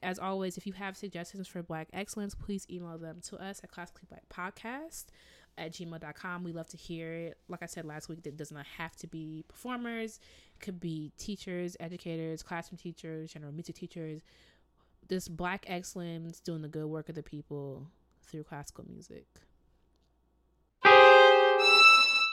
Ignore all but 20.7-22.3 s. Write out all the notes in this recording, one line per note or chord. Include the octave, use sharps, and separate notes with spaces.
G4 G#4 C5
E6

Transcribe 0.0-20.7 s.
As always, if you have suggestions for Black Excellence, please email them to us at Classically Black Podcast at gmail.com. We love to hear it. Like I said last week, it does not have to be performers. It could be teachers, educators, classroom teachers, general music teachers. This Black Excellence doing the good work of the people through classical music.